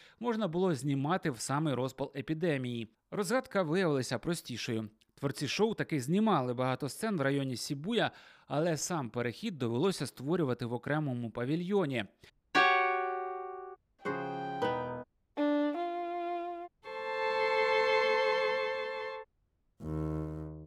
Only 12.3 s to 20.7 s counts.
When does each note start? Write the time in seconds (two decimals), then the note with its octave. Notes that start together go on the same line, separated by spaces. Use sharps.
12.55 F#4 G4 C#5
14.05 C#3 F3 F#4 G#4 C5 G5
14.62 E1 B3 D#4 B4
15.37 D4
15.77 F4
16.87 A4 C5 A5 C6 C#6
19.82 D#2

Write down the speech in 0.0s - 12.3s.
можна було знімати в самий розпал епідемії. Розгадка виявилася простішою. Творці шоу таки знімали багато сцен в районі Сібуя, але сам перехід довелося створювати в окремому павільйоні